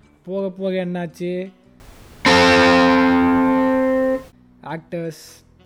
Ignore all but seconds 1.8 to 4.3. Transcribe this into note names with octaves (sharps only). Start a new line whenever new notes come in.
C4 A4